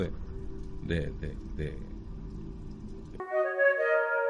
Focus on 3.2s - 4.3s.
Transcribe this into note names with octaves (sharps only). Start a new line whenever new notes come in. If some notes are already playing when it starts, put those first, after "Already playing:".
Already playing: F#4
D#5
C#5
C#5
A#4 D#5
C#5